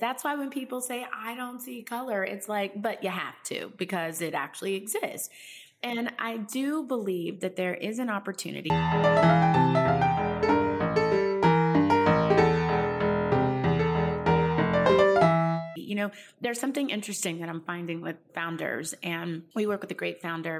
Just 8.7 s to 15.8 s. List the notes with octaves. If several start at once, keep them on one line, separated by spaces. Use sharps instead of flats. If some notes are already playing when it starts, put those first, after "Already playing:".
Already playing: E2 A5
E1
D5
E5
E3
F5
G5
C3 A5
E5
E2 F5
G5
E1
A4
G2 A#4
A1
A4
G3
E3 A#4
G2
A#4
A1
G4
E2 A4
E1
E1
C3 G4
E2
A4
E1
E2 A#4
F1
D5
G3 C5
D5
F5
E3 E5